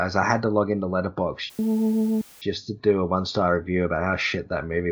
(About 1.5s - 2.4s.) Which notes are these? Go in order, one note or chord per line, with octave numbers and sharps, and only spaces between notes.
A3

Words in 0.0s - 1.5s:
as I had to log into Letterboxd